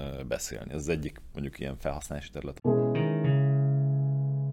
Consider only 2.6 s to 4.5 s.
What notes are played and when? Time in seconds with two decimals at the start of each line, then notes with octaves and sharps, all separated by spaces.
2.64 B2 E3 G#3 C#4 G#4
2.95 D#3
3.24 C#3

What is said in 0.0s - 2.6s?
beszélni. Ez az egyik mondjuk ilyen felhasználási terület,